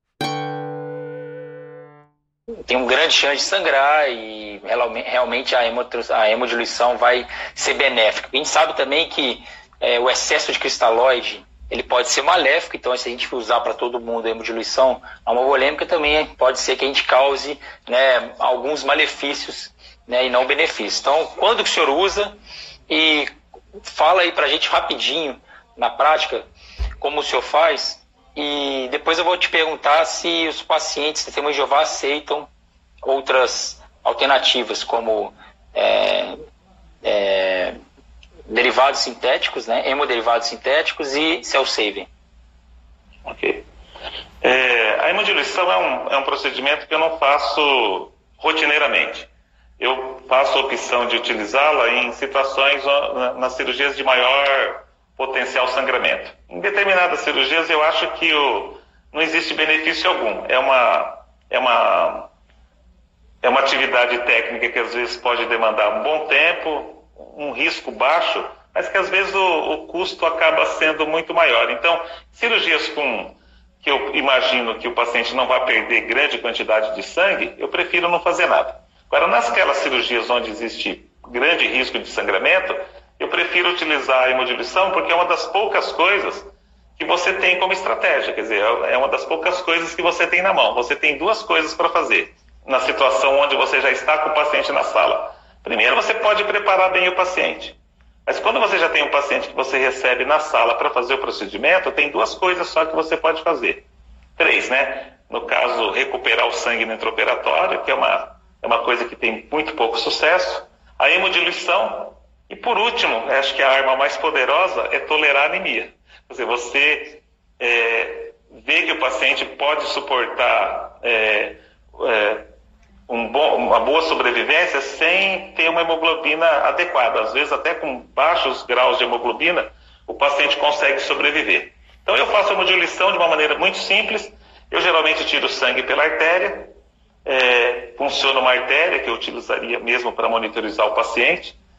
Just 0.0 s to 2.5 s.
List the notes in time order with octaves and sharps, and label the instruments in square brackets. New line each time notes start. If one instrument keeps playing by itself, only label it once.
[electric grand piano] D3 [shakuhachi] B4 [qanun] G5 C#6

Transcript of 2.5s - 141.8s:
tem um grande chance de sangrar e realmente a hemodiluição vai ser benéfica. A gente sabe também que é, o excesso de cristalóide ele pode ser maléfico, então se a gente usar para todo mundo a hemodiluição polêmica também pode ser que a gente cause né, alguns malefícios né, e não benefícios. Então, quando que o senhor usa e fala aí para a gente rapidinho, na prática, como o senhor faz, e depois eu vou te perguntar se os pacientes de de Jeová aceitam outras alternativas, como é, é, derivados sintéticos, né, hemoderivados sintéticos e cell saving. Ok. É, a hemodiluição é um, é um procedimento que eu não faço rotineiramente. Eu faço a opção de utilizá-la em situações, nas cirurgias de maior potencial sangramento. Em determinadas cirurgias, eu acho que o, não existe benefício algum. É uma, é, uma, é uma atividade técnica que às vezes pode demandar um bom tempo, um risco baixo, mas que às vezes o, o custo acaba sendo muito maior. Então, cirurgias com que eu imagino que o paciente não vai perder grande quantidade de sangue, eu prefiro não fazer nada. Agora, nasquelas cirurgias onde existe grande risco de sangramento, eu prefiro utilizar a hemodiluição porque é uma das poucas coisas que você tem como estratégia, quer dizer, é uma das poucas coisas que você tem na mão. Você tem duas coisas para fazer na situação onde você já está com o paciente na sala. Primeiro, você pode preparar bem o paciente. Mas quando você já tem um paciente que você recebe na sala para fazer o procedimento, tem duas coisas só que você pode fazer. Três, né? No caso, recuperar o sangue no intraoperatório, que é uma, é uma coisa que tem muito pouco sucesso. A hemodiluição. E por último, acho que a arma mais poderosa é tolerar anemia. Quer dizer, você é, vê que o paciente pode suportar é, é, um bom, uma boa sobrevivência sem ter uma hemoglobina adequada. Às vezes, até com baixos graus de hemoglobina, o paciente consegue sobreviver. Então, eu faço a hemodiluição de uma maneira muito simples. Eu geralmente tiro sangue pela artéria. É, funciona uma artéria que eu utilizaria mesmo para monitorizar o paciente.